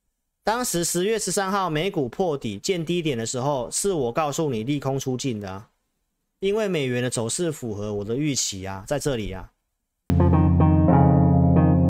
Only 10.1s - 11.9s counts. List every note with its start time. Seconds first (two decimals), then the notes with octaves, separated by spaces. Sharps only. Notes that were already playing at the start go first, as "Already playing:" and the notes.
Already playing: F2 C#3
10.20 F3
10.33 D#3
10.60 D#3
10.88 F2 C#3
11.56 D#3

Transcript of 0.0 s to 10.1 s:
当时十月十三号美股破底见低点的时候，是我告诉你利空出尽的。因为美元的走势符合我的预期啊，在这里啊。